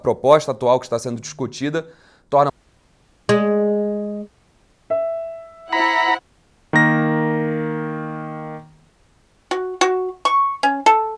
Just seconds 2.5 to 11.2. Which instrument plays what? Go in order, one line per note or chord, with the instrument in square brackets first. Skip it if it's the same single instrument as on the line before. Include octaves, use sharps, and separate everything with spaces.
[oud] G#3
[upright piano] E5
[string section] E4 C5 F#5 [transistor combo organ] A#5 B5
[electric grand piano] D#3 A#3 A#6
[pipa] F#4
F#4
C#6
C#4
A4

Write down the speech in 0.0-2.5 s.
proposta atual que está sendo discutida torna